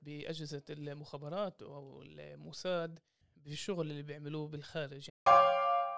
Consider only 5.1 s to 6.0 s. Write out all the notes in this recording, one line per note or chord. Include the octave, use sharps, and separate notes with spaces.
C#5 F5 G5 C6 D6